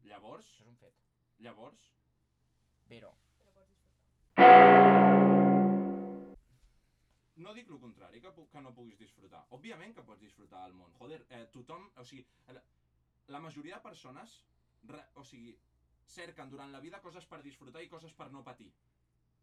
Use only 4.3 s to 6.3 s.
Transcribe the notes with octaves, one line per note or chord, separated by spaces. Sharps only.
C#3 G3 F4 B4 D#5 F#5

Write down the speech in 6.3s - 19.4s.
No dic el contrari, que, que no puguis disfrutar. Òbviament que pots disfrutar del món. Joder, eh, tothom, o sigui, la, la majoria de persones, re, o sigui, cerquen durant la vida coses per disfrutar i coses per no patir.